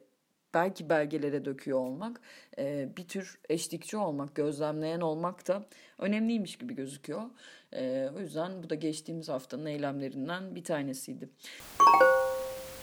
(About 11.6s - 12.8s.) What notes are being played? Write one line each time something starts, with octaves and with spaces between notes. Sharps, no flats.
C#6
A#5
G5
C5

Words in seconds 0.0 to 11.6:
belki belgelere döküyor olmak, bir tür eşlikçi olmak, gözlemleyen olmak da önemliymiş gibi gözüküyor. O yüzden bu da geçtiğimiz haftanın eylemlerinden bir tanesiydi.